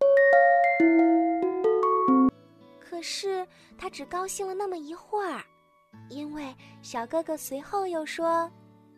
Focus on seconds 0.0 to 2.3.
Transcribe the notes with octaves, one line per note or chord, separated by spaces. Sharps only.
C#5
A#6
F5
C7
E4
F5
F#4
A4
C#6
C4